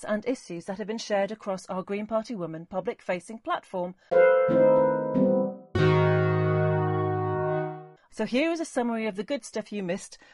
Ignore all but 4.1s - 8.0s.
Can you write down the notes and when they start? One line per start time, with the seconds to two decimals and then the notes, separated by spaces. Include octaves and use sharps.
4.11 A4 B4 C5 F5
4.48 D#3 A3 C4 D#4 E4 C5
4.76 B4
5.14 E3 G3 B3 C4
5.75 G#2 D#3 F#4